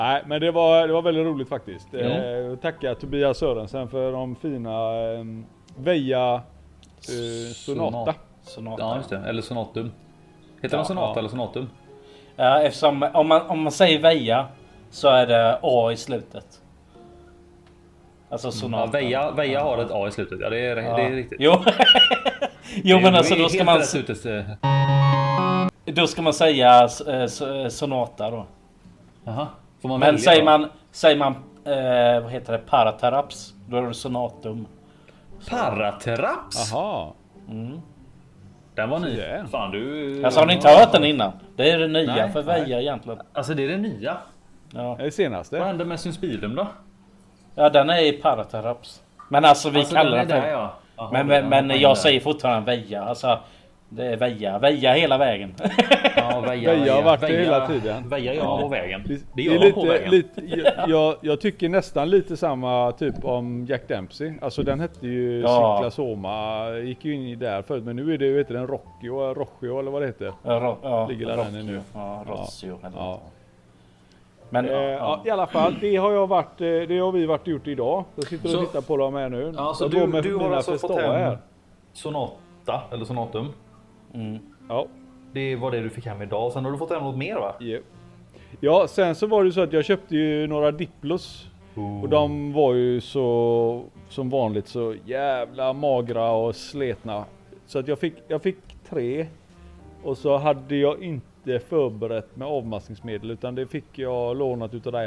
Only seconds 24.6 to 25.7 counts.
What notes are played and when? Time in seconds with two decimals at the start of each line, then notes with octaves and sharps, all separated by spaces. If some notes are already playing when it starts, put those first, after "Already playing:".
24.63 C#3 A#5
24.88 C#3
25.02 C#6
25.13 C#4 C6
25.38 F#3 D#6